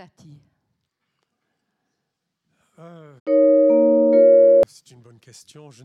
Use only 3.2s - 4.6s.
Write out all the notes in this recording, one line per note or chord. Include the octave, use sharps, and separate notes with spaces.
D#4 A#4 C#5
A#3
F4 A#4 C#5